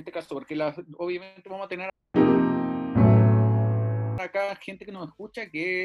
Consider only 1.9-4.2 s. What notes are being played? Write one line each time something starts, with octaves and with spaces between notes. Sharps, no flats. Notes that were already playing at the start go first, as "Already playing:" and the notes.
C3 F3 A#3 D#4 G4
A1 A2 F#3 A3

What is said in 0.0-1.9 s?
este caso, porque la- obviamente vamos a tener